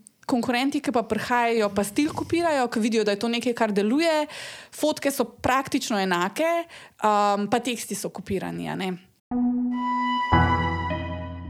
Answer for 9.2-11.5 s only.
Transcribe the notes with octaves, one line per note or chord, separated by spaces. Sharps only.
B3
B5
F2 B2 E3
D#5